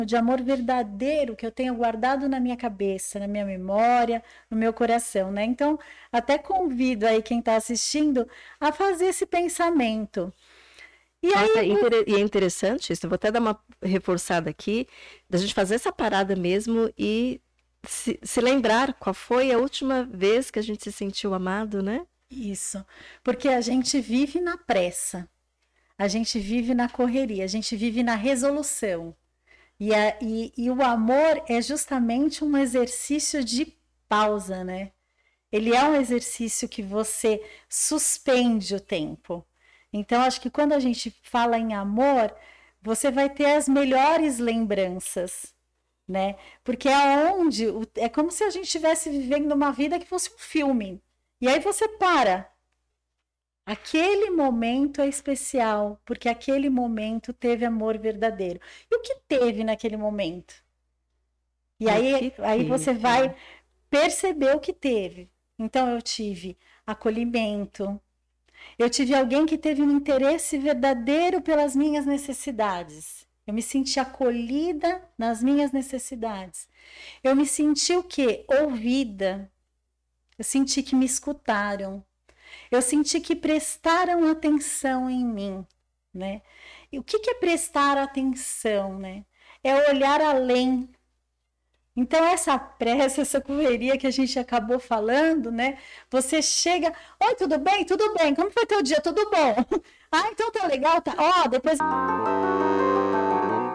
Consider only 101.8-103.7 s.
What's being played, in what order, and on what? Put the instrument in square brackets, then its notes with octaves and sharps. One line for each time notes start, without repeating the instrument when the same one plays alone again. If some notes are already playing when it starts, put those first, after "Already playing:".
Already playing: [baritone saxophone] F#2 [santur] D#4 G4
[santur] C4
A4
[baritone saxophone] A2
[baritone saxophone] G2 [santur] E5
[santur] F#4
D#4
C5
G4
A3
F#3
[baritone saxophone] G2
[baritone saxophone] A2 [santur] D#4
[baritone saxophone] B2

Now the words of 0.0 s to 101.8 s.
de amor verdadeiro que eu tenho guardado na minha cabeça, na minha memória, no meu coração, né? Então, até convido aí quem está assistindo a fazer esse pensamento. E, Nossa, aí, e é interessante isso, eu vou até dar uma reforçada aqui, da gente fazer essa parada mesmo e se, se lembrar qual foi a última vez que a gente se sentiu amado, né? Isso, porque a gente vive na pressa, a gente vive na correria, a gente vive na resolução. E, a, e, e o amor é justamente um exercício de pausa, né? Ele é um exercício que você suspende o tempo. Então, acho que quando a gente fala em amor, você vai ter as melhores lembranças, né? Porque é onde é como se a gente estivesse vivendo uma vida que fosse um filme. E aí você para. Aquele momento é especial, porque aquele momento teve amor verdadeiro. E o que teve naquele momento? E aí, aí você vai perceber o que teve. Então eu tive acolhimento, eu tive alguém que teve um interesse verdadeiro pelas minhas necessidades. Eu me senti acolhida nas minhas necessidades. Eu me senti o quê? Ouvida. Eu senti que me escutaram. Eu senti que prestaram atenção em mim, né? E o que, que é prestar atenção, né? É olhar além então, essa pressa, essa correria que a gente acabou falando, né? Você chega, oi, tudo bem? Tudo bem, como foi teu dia? Tudo bom? ah, então tá legal, tá. Ó, depois